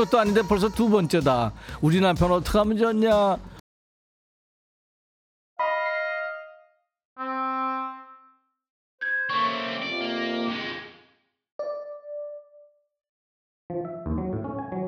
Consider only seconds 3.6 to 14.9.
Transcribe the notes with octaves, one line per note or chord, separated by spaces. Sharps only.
D#5 F5 B5
C7
C4
C5 G6 G#6
A3 A#3 C4 C#4 D5 C#6
F2 C3 F3 D5
A#3
F2 G#3
D5
F3
E5
D#2
F#3
A2
C#4
G#5
F#3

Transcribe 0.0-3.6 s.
것도 아닌데 벌써 두 번째다. 우리 남편 어떡하면 좋냐?